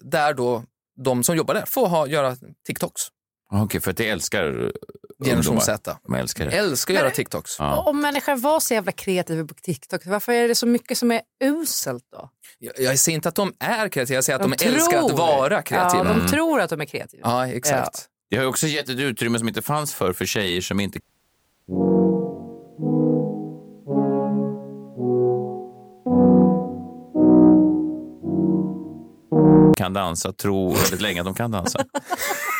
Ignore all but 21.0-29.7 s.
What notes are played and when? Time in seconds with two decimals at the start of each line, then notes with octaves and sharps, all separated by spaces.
21.70 F#2 C#3 E3 A#3
22.79 D#3 G#3 B3
23.88 C#3 G#3 C#4
24.97 B2 G#3 B3 F#4
26.05 F#2 E3 B3
27.15 E2 B2 F#3 B3 D#4
28.23 F#2 D#3 A#3 E4
29.32 D#3 F#3 A#3